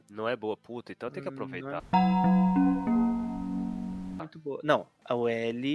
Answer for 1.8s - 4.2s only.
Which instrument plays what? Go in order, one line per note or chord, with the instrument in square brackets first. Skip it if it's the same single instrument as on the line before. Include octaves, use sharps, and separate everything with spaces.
[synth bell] F#3 F#5 A#5
F#3
C#4
A#3